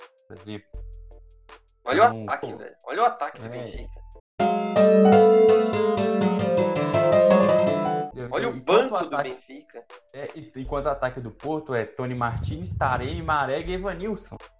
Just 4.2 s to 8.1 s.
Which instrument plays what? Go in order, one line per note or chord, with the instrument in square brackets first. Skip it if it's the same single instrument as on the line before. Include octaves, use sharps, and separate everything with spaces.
[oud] F#3 G#3 [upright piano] F5
[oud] G3 A3 [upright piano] D#5
[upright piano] F#5
[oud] A3 B3 [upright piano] F5
[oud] A3 B3
G#3 A#3
G3 A3
F#3 G#3
F3 G3
E3 F#3
D3 E3
[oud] D#3 F3 [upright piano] E5
[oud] F3 G3 [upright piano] D#5
[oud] F#3 G#3 [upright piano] C#5
[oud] F3 [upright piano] D5
[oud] E3 F#3 [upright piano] D#5
[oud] F3
[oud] D3 E3 [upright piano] E5
[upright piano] F#5